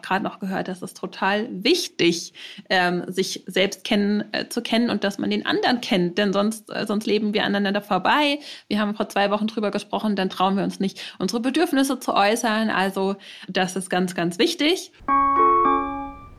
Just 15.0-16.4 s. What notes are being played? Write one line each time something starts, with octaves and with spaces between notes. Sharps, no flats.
C#4 C#6
F4 A4 C#6
C#4 D6